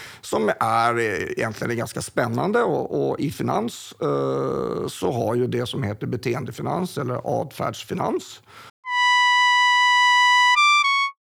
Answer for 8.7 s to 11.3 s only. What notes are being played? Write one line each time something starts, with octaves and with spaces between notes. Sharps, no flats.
B5
D6
C#6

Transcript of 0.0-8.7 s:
som är eh, egentligen ganska spännande. Och, och i finans eh, så har ju det som heter beteendefinans eller adfärdsfinans